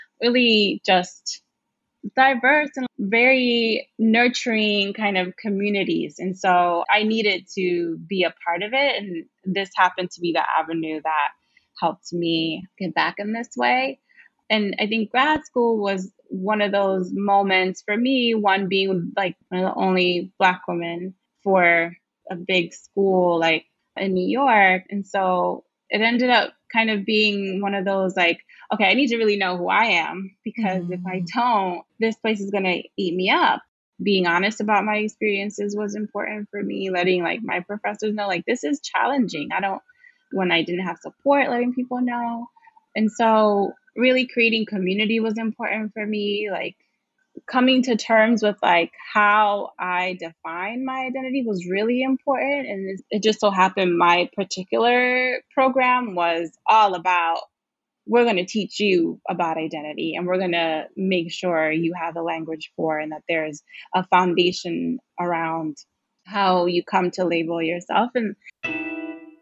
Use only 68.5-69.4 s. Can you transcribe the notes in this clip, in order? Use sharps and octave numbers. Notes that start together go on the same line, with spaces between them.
D#4 E4 G4 G#4 B4 E5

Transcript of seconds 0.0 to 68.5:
really just diverse and very nurturing kind of communities. And so I needed to be a part of it. And this happened to be the avenue that helped me get back in this way. And I think grad school was one of those moments for me, one being like one of the only Black women for a big school like in New York. And so it ended up kind of being one of those like, okay, I need to really know who I am because mm-hmm. if I mm. don't, this place is going to eat me up. Being honest about my experiences was important for me, letting like my professors know, like, this is challenging. I don't, when I didn't have support, letting people know. And so, really creating community was important for me. Like, coming to terms with like how I define my identity was really important. And it just so happened my particular program was all about we're going to teach you about identity and we're going to make sure you have the language for and that there's a foundation around how you come to label yourself and